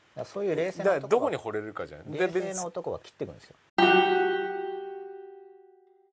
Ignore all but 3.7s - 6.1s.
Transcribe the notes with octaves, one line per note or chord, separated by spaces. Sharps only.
F#4 G4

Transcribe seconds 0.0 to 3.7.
そういう冷静な男はどこに惚れるかじゃないで冷静な男は切っていくんですよ。